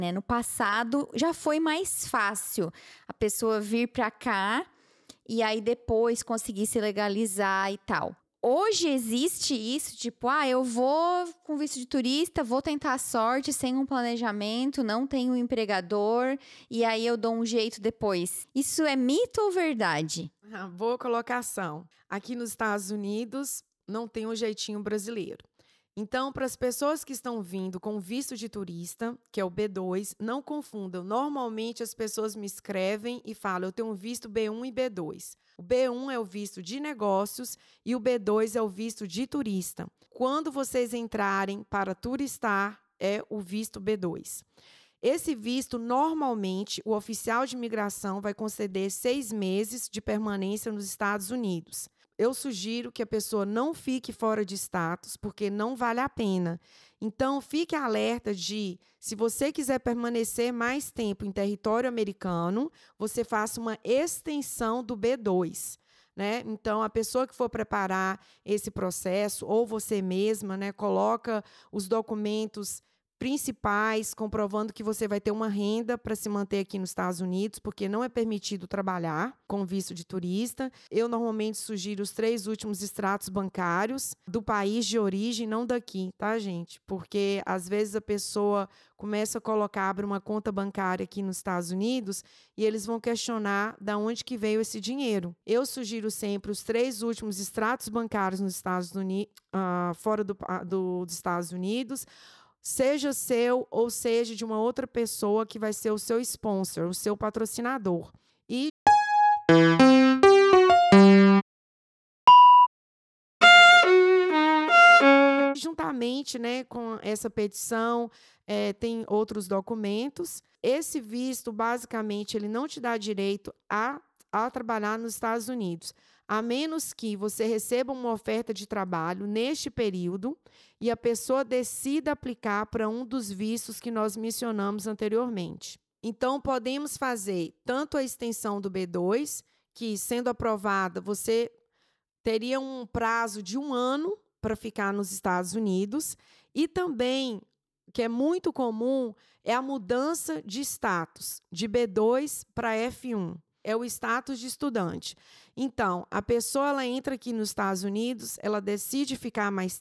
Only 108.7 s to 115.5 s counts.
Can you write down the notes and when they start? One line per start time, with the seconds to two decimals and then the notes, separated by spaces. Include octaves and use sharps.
108.87 G#5
109.49 E3
109.79 C4
110.23 G4
110.53 F#4
110.70 F5
110.92 G3
112.27 B5
113.42 F5
113.86 F#4
114.33 D#4
114.71 F5
115.04 C#4